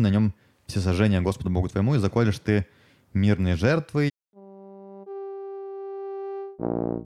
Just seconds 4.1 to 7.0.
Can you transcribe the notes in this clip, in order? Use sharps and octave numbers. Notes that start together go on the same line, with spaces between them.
G3
G4
A#1 D#3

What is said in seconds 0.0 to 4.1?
на нем все сожжения Господу Богу твоему, и заколешь ты мирные жертвы,